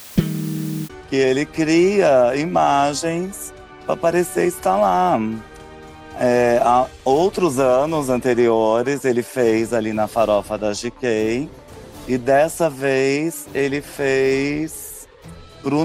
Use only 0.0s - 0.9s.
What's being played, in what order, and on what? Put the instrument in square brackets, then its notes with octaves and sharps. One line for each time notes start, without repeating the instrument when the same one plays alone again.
[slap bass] D#3 G3 A3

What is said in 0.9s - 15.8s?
que ele cria imagens para parecer estar lá. É, há outros anos anteriores ele fez ali na farofa da GK e dessa vez ele fez pro